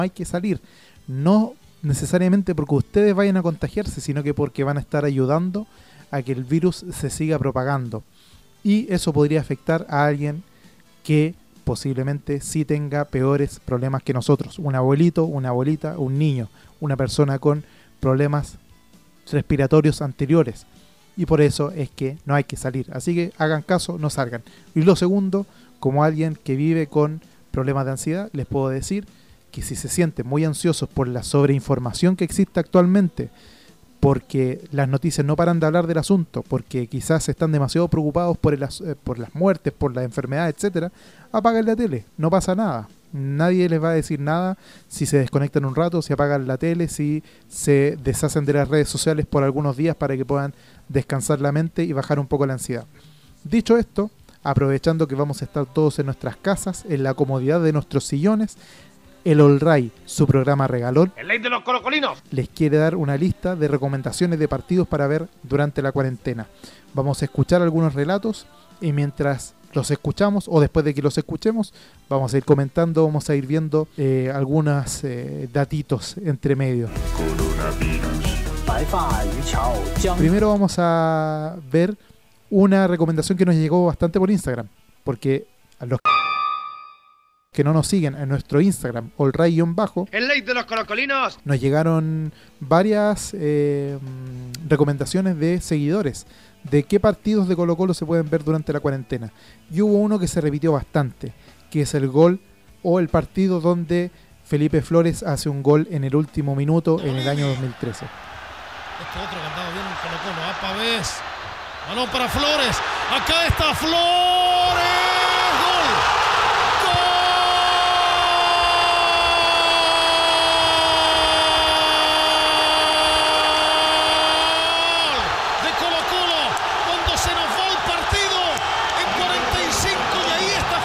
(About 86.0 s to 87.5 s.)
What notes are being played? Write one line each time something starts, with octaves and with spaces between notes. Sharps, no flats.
D6 D#6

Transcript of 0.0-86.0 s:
hay que salir. No necesariamente porque ustedes vayan a contagiarse, sino que porque van a estar ayudando a que el virus se siga propagando. Y eso podría afectar a alguien que posiblemente sí tenga peores problemas que nosotros. Un abuelito, una abuelita, un niño, una persona con problemas respiratorios anteriores y por eso es que no hay que salir. Así que hagan caso, no salgan. Y lo segundo, como alguien que vive con problemas de ansiedad, les puedo decir que si se sienten muy ansiosos por la sobreinformación que existe actualmente, porque las noticias no paran de hablar del asunto, porque quizás están demasiado preocupados por, el, eh, por las muertes, por las enfermedades, etcétera, apaguen la tele, no pasa nada. Nadie les va a decir nada si se desconectan un rato, si apagan la tele, si se deshacen de las redes sociales por algunos días para que puedan descansar la mente y bajar un poco la ansiedad. Dicho esto, aprovechando que vamos a estar todos en nuestras casas, en la comodidad de nuestros sillones, el All Ray, su programa regalón, el ley de los colocolinos, les quiere dar una lista de recomendaciones de partidos para ver durante la cuarentena. Vamos a escuchar algunos relatos y mientras los escuchamos o después de que los escuchemos vamos a ir comentando, vamos a ir viendo eh, algunos eh, datitos entre medio. Primero vamos a ver una recomendación que nos llegó bastante por Instagram, porque a los